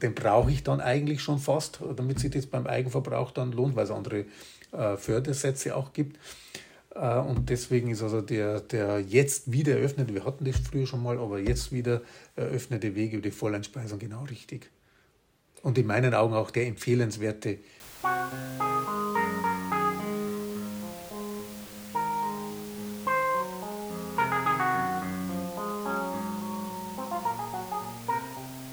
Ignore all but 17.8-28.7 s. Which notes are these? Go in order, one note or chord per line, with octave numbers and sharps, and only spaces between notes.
C3 F#4
C3
D#3 G#4
G#3
F#2 A#4
F#2 A#4
D#3 G#4
G#3
G#2
G#2
F3
G#3
G#2
G#2
D#3 A#4
G#3
G#2
G#2
D#3 C5
F#3
G#3
F2
C3 A#4
G#4
D#3 G#4
F#4
F#2
F#2
F3
G#3
F#3 C#4
G#2
F#3
G#2
F#3 C4
F4
A#2 A#4
G#4
F#3 F#4
G#4
A#2
C3 A#4
C3